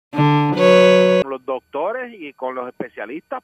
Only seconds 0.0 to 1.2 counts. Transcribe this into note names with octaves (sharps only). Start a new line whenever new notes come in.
D3
F#3 B4 C#5